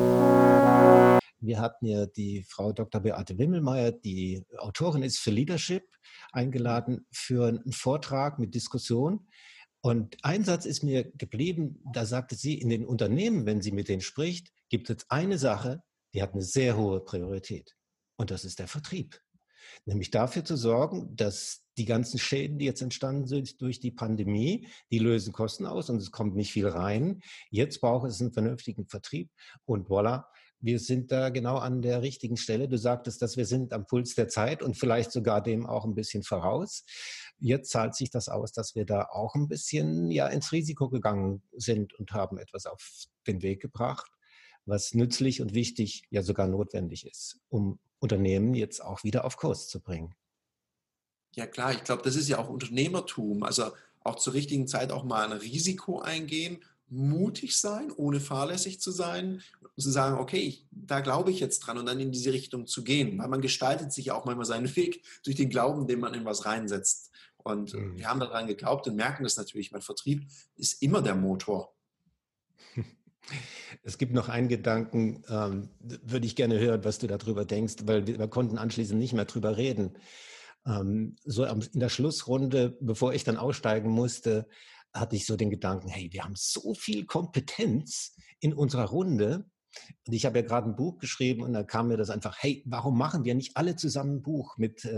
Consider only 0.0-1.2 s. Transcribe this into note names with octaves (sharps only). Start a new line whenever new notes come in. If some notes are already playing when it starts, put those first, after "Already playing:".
Already playing: B2 F#3
C#4
B2 F#3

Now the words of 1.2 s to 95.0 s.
Wir hatten ja die Frau Dr. Beate Wimmelmeier, die Autorin ist für Leadership, eingeladen für einen Vortrag mit Diskussion. Und ein Satz ist mir geblieben, da sagte sie, in den Unternehmen, wenn sie mit denen spricht, gibt es eine Sache, die hat eine sehr hohe Priorität. Und das ist der Vertrieb. Nämlich dafür zu sorgen, dass die ganzen Schäden, die jetzt entstanden sind durch die Pandemie, die lösen Kosten aus und es kommt nicht viel rein. Jetzt braucht es einen vernünftigen Vertrieb und voilà, wir sind da genau an der richtigen Stelle. Du sagtest, dass wir sind am Puls der Zeit und vielleicht sogar dem auch ein bisschen voraus. Jetzt zahlt sich das aus, dass wir da auch ein bisschen ja ins Risiko gegangen sind und haben etwas auf den Weg gebracht, was nützlich und wichtig, ja sogar notwendig ist, um Unternehmen jetzt auch wieder auf Kurs zu bringen. Ja klar, ich glaube, das ist ja auch Unternehmertum. Also auch zur richtigen Zeit auch mal ein Risiko eingehen, mutig sein, ohne fahrlässig zu sein zu sagen, okay, ich, da glaube ich jetzt dran und dann in diese Richtung zu gehen, weil man gestaltet sich ja auch manchmal seinen Weg durch den Glauben, den man in was reinsetzt. Und mhm. wir haben daran geglaubt und merken das natürlich. Mein Vertrieb ist immer der Motor. Es gibt noch einen Gedanken, ähm, würde ich gerne hören, was du darüber denkst, weil wir, wir konnten anschließend nicht mehr drüber reden. Ähm, so in der Schlussrunde, bevor ich dann aussteigen musste, hatte ich so den Gedanken, hey, wir haben so viel Kompetenz in unserer Runde. Und ich habe ja gerade ein Buch geschrieben und da kam mir das einfach, hey, warum machen wir nicht alle zusammen ein Buch mit